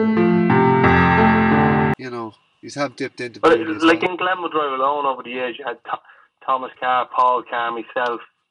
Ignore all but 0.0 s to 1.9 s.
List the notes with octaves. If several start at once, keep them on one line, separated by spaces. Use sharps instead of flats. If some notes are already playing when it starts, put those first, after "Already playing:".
Already playing: A3
F3
C3
F2
A3
D3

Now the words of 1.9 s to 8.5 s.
you know, you have dipped into But Bewley. like well. in Glenmore Drive alone over the years, you had Th- Thomas Carr, Paul Carr, myself,